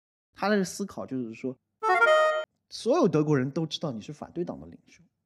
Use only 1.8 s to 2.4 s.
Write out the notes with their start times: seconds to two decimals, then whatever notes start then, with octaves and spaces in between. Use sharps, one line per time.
1.83 A4
1.89 F#4
1.94 F5
2.00 A#4
2.06 D#5